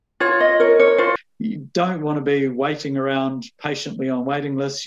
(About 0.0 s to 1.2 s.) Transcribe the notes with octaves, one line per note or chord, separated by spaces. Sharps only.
F4 C#5
D#5
A#4 C#5
C#5
F4 C5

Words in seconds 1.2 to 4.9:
You don't want to be waiting around patiently on waiting lists.